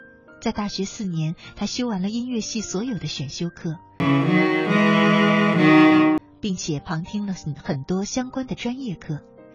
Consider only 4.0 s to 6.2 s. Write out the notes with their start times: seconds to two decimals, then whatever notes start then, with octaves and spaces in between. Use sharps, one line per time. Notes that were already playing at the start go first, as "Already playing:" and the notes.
Already playing: C#3 E3
4.26 D#3 F#3
4.69 E3 G#3
5.57 D#3 F#3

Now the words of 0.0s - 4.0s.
在大学四年，他修完了音乐系所有的选修课，